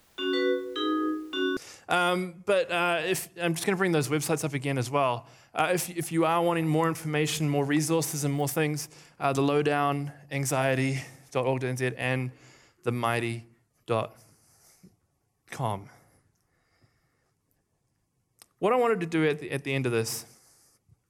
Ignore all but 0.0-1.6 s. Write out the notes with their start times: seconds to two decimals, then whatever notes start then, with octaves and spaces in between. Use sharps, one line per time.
0.18 C#4 F#4
0.33 F#4 B4
0.76 D#4 G#4
1.33 C#4 F#4